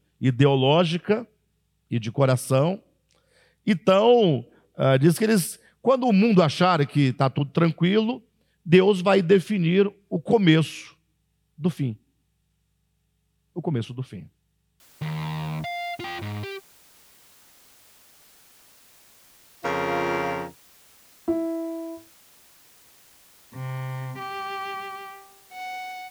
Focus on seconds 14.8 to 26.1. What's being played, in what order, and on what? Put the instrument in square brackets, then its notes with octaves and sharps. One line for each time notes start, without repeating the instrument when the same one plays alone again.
[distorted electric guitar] D#2
F5
F4 G5
G#2
G4
[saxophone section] F2 C#3 F4 A#4
[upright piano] E4
[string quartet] C3
G4
F#5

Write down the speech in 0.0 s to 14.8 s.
ideológica e de coração. Então, Uh, diz que eles, quando o mundo achar que está tudo tranquilo, Deus vai definir o começo do fim. O começo do fim.